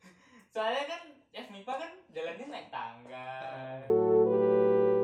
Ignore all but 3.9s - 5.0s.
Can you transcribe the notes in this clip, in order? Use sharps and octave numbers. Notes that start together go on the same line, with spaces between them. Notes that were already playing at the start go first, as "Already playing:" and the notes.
Already playing: A2 F#3 A3 F#4 A4
G4 B4